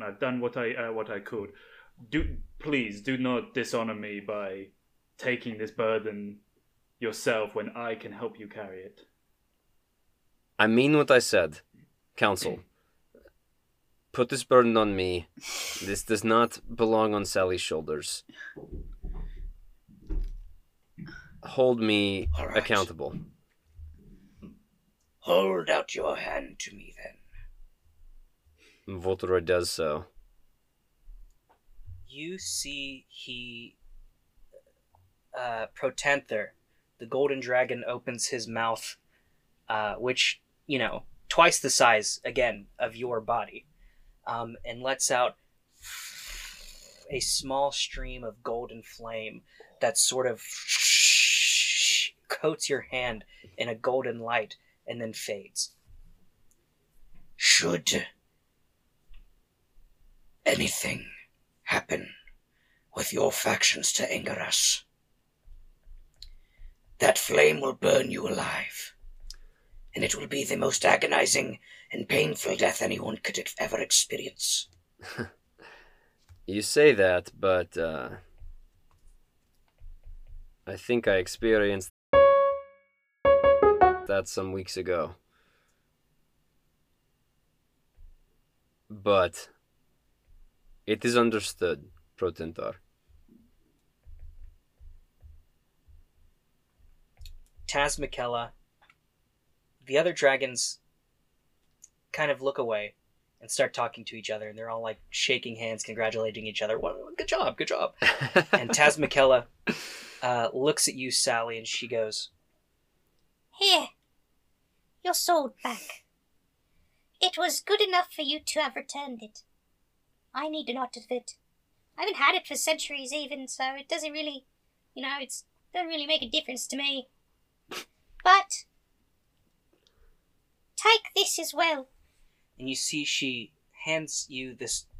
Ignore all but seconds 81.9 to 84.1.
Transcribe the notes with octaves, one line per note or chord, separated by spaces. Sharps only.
C#5
C#5
C#5
G#4
F#4